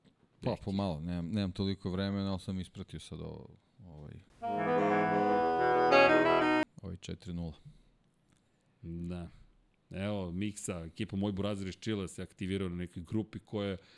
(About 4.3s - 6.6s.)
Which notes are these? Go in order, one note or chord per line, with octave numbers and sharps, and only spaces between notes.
G#2 A#3
E3
B3
G#2 A#3
E3 B3
G#2
E3
E2
B2
E2
B2 C#4
E2 D#4
B2 E4
D#4